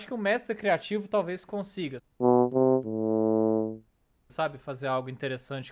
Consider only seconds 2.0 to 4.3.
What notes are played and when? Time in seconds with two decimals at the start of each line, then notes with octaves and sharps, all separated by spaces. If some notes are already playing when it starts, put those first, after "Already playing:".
2.21 B2
2.53 C3
2.85 A2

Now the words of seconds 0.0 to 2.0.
acho que o mestre criativo talvez consiga,